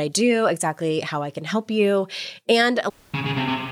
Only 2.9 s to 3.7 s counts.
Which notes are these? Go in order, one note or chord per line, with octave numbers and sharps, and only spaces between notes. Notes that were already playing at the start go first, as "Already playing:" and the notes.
C#3
C#3
C3
C3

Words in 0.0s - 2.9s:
I do, exactly how I can help you, and a